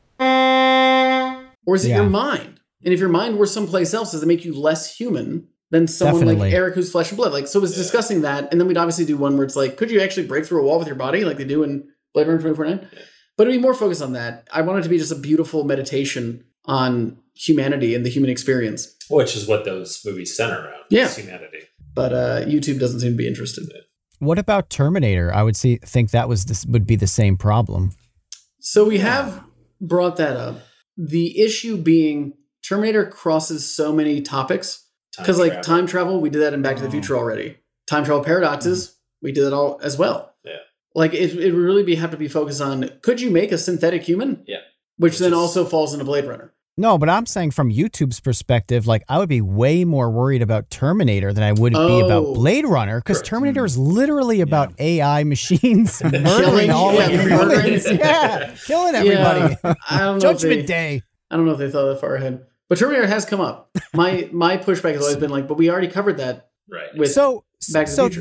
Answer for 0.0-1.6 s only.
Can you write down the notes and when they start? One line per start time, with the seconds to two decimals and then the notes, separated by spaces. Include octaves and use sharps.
0.21 C4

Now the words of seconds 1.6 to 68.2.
Or is it Yeah. your mind? And if your mind were someplace else, does it make you less human than someone Definitely. like Eric who's flesh and blood? Like, so it was Yeah. discussing that, and then we'd obviously do one where it's like, could you actually break through a wall with your body like they do in Blade Runner 2049? Yeah. But it'd be more focused on that. I want it to be just a beautiful meditation on humanity and the human experience. Which is what those movies center around. Yeah. humanity. But uh, YouTube doesn't seem to be interested. In it. What about Terminator? I would see think that was this would be the same problem. So we have brought that up. The issue being Terminator crosses so many topics. Because like travel. time travel, we did that in Back to the Oh. Future mm. already. Time travel paradoxes, mm. we did that all as well. Yeah. Like it, it would really be have to be focused on could you make a synthetic human? Yeah. Which, Which then is- also falls into Blade Runner. No, but I'm saying from YouTube's perspective, like I would be way more worried about Terminator than I would be Oh. about Blade Runner because Correct. Terminator mm. is literally about AI machines murdering all yeah, of murdering. humans. yeah, killing everybody. Yeah. I don't know. Judgment they, Day. I don't know if they thought that far ahead. But Terminator has come up. My my pushback has always been like, but we already covered that right. with So, Back to the so Future.